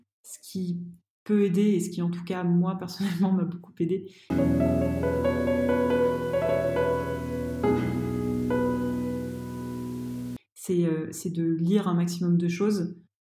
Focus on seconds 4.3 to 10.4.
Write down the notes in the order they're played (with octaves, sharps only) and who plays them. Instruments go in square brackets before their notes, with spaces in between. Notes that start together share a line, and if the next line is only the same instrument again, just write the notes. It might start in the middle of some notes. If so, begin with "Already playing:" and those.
Already playing: [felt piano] E2 B2 F#3 C#4 E4 [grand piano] G#4
[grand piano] C#5
E5
C#5
B4
C#5
C#5
B4
B4
C#5
E5
C#5
B4
[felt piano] B1 B2 F#3 B3 E4 [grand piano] G#4
[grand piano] B4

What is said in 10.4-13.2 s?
c'est euh, de lire un maximum de choses.